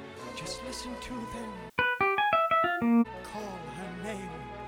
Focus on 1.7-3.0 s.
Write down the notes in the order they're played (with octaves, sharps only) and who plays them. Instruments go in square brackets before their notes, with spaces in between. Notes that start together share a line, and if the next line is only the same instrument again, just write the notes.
[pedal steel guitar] B4
G4
G#5
E5
E5
F4
A#3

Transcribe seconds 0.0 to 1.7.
Just listen to them